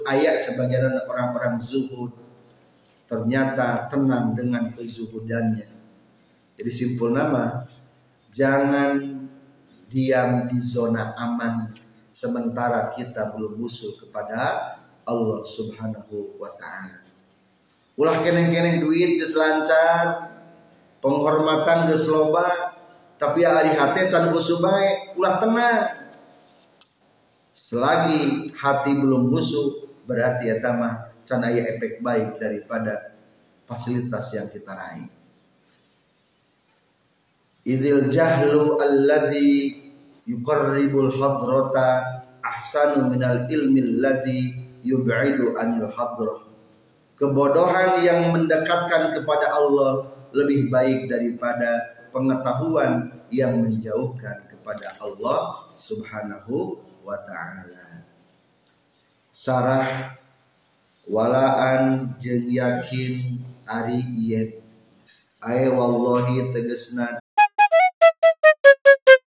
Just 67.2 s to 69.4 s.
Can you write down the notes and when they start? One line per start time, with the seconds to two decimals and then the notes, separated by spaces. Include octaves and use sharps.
67.38 G#5
67.59 G#5
67.72 E5
67.80 F#5
68.02 E5
68.23 E5
68.43 D#5
68.64 C#5
68.85 C#5
69.07 C5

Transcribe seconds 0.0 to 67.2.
ayat sebagian orang-orang zuhud ternyata tenang dengan kezuhudannya. Jadi simpul nama jangan diam di zona aman sementara kita belum musuh kepada Allah Subhanahu wa taala. Ulah keneh-keneh duit geus lancar, penghormatan geus tapi ari hati can bae, ulah tenang. Selagi hati belum musuh, berarti ya mah can aya efek baik daripada fasilitas yang kita raih. Izil jahlu alladzi yuqarribul hadrata ahsanu minal ilmi alladhi yub'idu anil hadrah kebodohan yang mendekatkan kepada Allah lebih baik daripada pengetahuan yang menjauhkan kepada Allah Subhanahu wa taala. Sarah walaan jeung yakin ari ieu ay wallahi tegesna